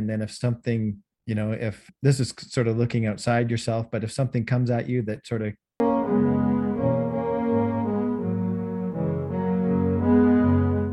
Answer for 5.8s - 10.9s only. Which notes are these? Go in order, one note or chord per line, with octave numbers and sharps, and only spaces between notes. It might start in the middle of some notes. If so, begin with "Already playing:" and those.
Already playing: A#3 C#4
F#2 C#3 G#3 B3
E2 B2 A#3 C#4
A#3 C#4
G#2
G#3 B3
G#2 F#3 A#3
F#2 C#3 E3 G#3
F#3 A#3
F#2 C#3
G#3 B3
F#2 C#3